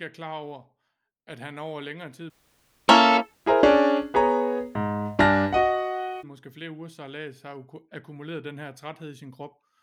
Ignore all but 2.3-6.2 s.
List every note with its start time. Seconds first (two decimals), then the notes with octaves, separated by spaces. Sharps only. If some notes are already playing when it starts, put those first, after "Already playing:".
2.89 A#3 C#4 E4 A4
3.46 E4 G#4 A#4 C5
3.63 C#4 D4 G#4 D5
4.14 B3 G#4 C#5 A#5
4.75 G#2
5.19 G2 D4 G#5 A5 F6 A#6
5.53 F#4 D#5 F#5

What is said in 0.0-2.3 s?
er klar over, at han over længere tid,